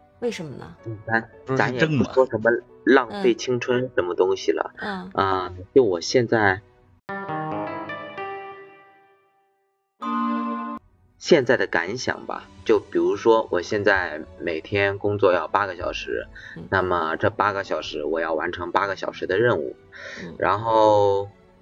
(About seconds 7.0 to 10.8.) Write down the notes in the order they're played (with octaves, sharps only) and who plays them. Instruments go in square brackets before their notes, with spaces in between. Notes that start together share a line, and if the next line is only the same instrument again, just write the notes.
[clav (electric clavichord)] G3
D#3
G#2
E4
D5
G4
[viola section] A#3 D4 [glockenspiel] C6 D#6